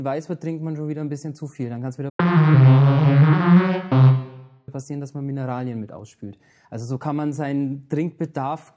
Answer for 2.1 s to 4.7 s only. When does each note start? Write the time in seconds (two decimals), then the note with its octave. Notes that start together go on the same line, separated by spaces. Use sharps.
2.19 F3
2.36 D#3
2.54 C3
2.78 C#3
2.98 D#3
3.05 C#3
3.22 D#3
3.33 F#3
3.40 F3
3.56 F#3
3.91 C3